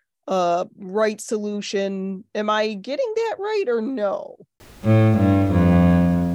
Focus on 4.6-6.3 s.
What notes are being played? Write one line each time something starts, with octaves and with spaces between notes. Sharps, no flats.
A2
G2
F2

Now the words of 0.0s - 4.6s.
a right solution. Am I getting that right or no?